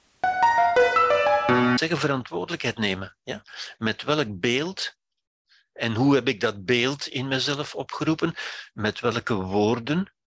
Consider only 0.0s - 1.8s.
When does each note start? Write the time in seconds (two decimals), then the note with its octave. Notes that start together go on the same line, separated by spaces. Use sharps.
0.24 F#5
0.43 A#5
0.58 F5
0.76 B4
0.96 E6
1.10 D5
1.27 G#5
1.49 B2